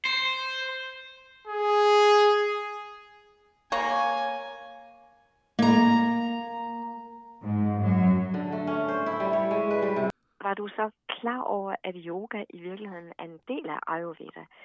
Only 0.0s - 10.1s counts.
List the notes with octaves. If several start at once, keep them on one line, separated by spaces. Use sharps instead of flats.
C5
G#4
A#3 C#5 G#5 A#5
A#3 A#5
G#2
F#2 F#3
D3
A3
C#4
C5
E4
G3
C#5
G#3
B4
G3
C3